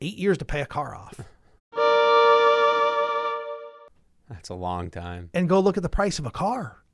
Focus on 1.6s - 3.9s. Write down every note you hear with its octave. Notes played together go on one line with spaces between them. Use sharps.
A#4 D5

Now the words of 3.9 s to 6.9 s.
That's a long time. and go look at the price of a car.